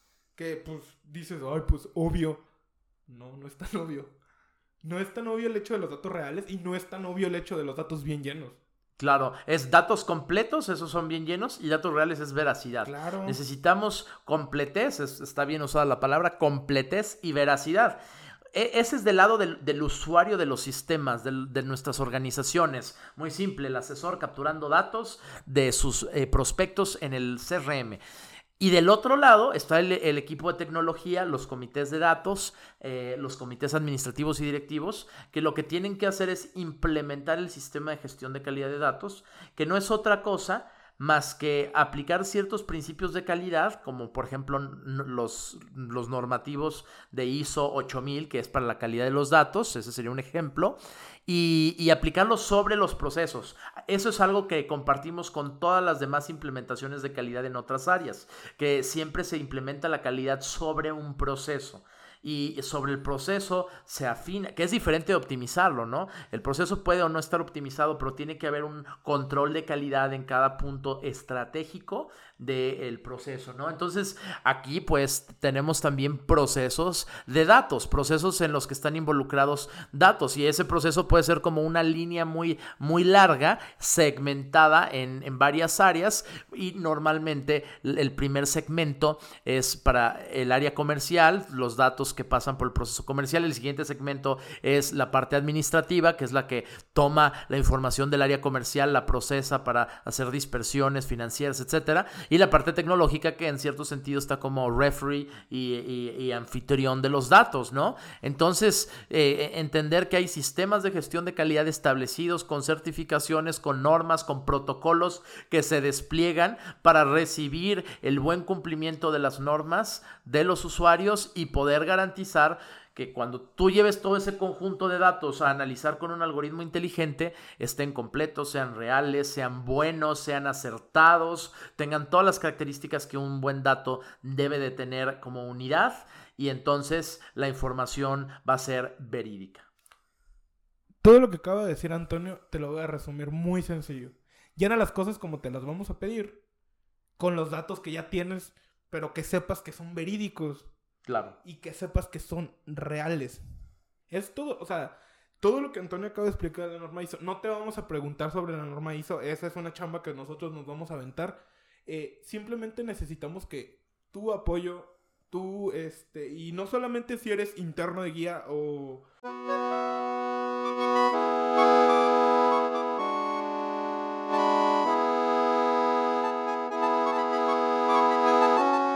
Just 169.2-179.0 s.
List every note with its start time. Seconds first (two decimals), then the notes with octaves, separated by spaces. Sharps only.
169.24 B3 F#4 B4
169.48 C#5
169.71 E5
170.64 D6
170.80 C#6
170.95 B5
171.12 B3 E4 G#4
171.58 C#6
171.89 D6
172.51 C#6
172.74 D6
172.98 G#3 D4 F#4 C#6
174.32 A5
174.38 B5
174.84 B3 E4 G#4
176.23 A5
176.47 G#5
176.70 B3 E4 G#4 G#5
176.82 A5
177.06 C#6
177.12 A5
177.17 B5
177.32 B5
177.48 C#6
177.88 D6
177.94 C#6
178.10 B5
178.26 G#5
178.41 A5
178.56 C#4 F#4 A5
178.72 A5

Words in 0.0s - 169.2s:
que pues dices, ay, pues obvio. No, no es tan obvio. No es tan obvio el hecho de los datos reales y no es tan obvio el hecho de los datos bien llenos. Claro, es datos completos, esos son bien llenos, y datos reales es veracidad. Claro. Necesitamos completez, es- está bien usada la palabra, completez y veracidad. E- Ese es del lado del, del usuario de los sistemas, del- de nuestras organizaciones. Muy simple, el asesor capturando datos de sus eh, prospectos en el CRM. Y del otro lado está el, equipo de tecnología, los comités de datos, eh, los comités administrativos y directivos, que lo que tienen que hacer es implementar el sistema de gestión de calidad de datos, que no es otra cosa más que aplicar ciertos principios de calidad, como por ejemplo los, los normativos de ISO 8000, que es para la calidad de los datos, ese sería un ejemplo, y, y sobre los procesos. Eso es algo que compartimos con todas las demás implementaciones de calidad en otras áreas, que siempre se implementa la calidad sobre un proceso y sobre el proceso se afina, que es diferente de optimizarlo, ¿no? El proceso puede o no estar optimizado, pero tiene que haber un control de calidad en cada punto estratégico del proceso, ¿no? Entonces, aquí pues tenemos también procesos de datos, procesos en los que están involucrados datos y ese proceso puede ser como una línea muy, muy larga, segmentada en, en varias áreas y normalmente el primer segmento es para el área comercial, los datos que pasan por el proceso comercial. El siguiente segmento es la parte administrativa, que es la que toma la información del área comercial, la procesa para hacer dispersiones financieras, etcétera. Y la parte tecnológica, que en cierto sentido está como referee y, anfitrión de los datos, ¿no? Entonces, eh, entender que hay sistemas de gestión de calidad establecidos con certificaciones, con normas, con protocolos que se despliegan para recibir el buen cumplimiento de las normas de los usuarios y poder garantizar que cuando tú lleves todo ese conjunto de datos a analizar con un algoritmo inteligente, estén completos, sean reales, sean buenos, sean acertados, tengan todas las características que un buen dato debe de tener como unidad y entonces la información va a ser verídica. Todo lo que acaba de decir Antonio te lo voy a resumir muy sencillo. Llena las cosas como te las vamos a pedir, con los datos que ya tienes, pero que sepas que son verídicos. Claro. y que sepas que son reales. Es todo, o sea, todo lo que Antonio acaba de explicar de la norma ISO. No te vamos a preguntar sobre la norma ISO, esa es una chamba que nosotros nos vamos a aventar. Eh, simplemente necesitamos que tu apoyo, tú, este, y no solamente si eres interno de guía o